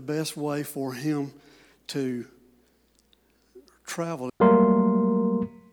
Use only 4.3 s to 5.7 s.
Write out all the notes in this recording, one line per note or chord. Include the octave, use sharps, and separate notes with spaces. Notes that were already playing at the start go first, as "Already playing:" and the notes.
F#3 G3 A3 A#3 A#4 C6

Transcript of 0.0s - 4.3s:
best way for him to travel